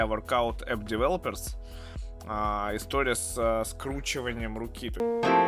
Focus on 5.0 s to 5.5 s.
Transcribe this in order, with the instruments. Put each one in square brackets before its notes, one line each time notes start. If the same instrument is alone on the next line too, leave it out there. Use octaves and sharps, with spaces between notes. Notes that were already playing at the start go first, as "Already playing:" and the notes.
Already playing: [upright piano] A#3
[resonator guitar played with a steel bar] F3 A3 C4 E4 G4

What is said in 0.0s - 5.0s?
Workout App Developers а, история с а, скручиванием руки. То